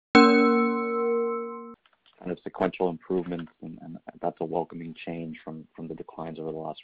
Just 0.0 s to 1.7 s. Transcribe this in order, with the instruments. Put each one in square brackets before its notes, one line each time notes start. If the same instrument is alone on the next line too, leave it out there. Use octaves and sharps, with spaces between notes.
[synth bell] A#3 A#4 C6 E6 C#7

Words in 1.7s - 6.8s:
kind of sequential improvements, and that's a welcoming change from the declines over the last